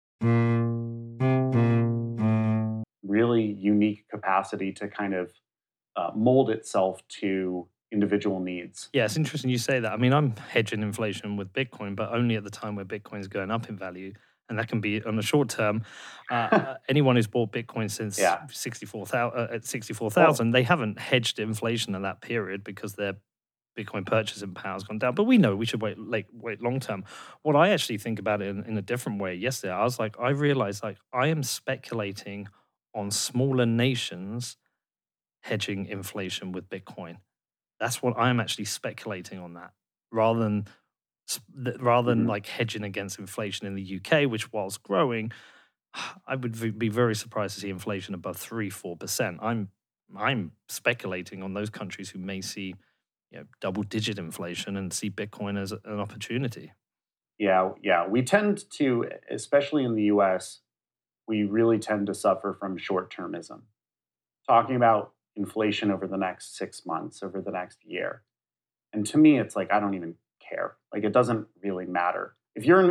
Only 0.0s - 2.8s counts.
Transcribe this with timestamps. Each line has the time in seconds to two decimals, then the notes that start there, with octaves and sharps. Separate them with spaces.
0.22 A#2
1.21 C3
1.53 A#2
2.19 A2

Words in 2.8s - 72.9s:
really unique capacity to kind of uh, mold itself to individual needs. Yeah, it's interesting you say that. I mean, I'm hedging inflation with Bitcoin, but only at the time where Bitcoin is going up in value. And that can be on the short term. Uh, uh anyone who's bought Bitcoin since yeah. 64,000, uh, at 64,000, they haven't hedged inflation in that period because their Bitcoin purchasing power has gone down. But we know we should wait like, wait long term. What I actually think about it in, in a different way yesterday, I was like, I realized like I am speculating on smaller nations hedging inflation with Bitcoin. That's what I'm actually speculating on that, rather than rather than mm-hmm. like hedging against inflation in the UK, which whilst growing, I would be very surprised to see inflation above three four percent. I'm I'm speculating on those countries who may see you know, double digit inflation and see Bitcoin as an opportunity. Yeah, yeah. We tend to, especially in the US, we really tend to suffer from short termism. Talking about inflation over the next six months, over the next year. And to me, it's like, I don't even care. Like, it doesn't really matter. If you're,